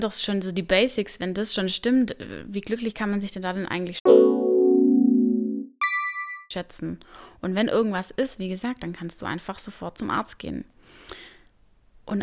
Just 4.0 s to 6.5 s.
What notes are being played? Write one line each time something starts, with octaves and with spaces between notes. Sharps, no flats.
A3 B3 C#4 F#4
D6 B6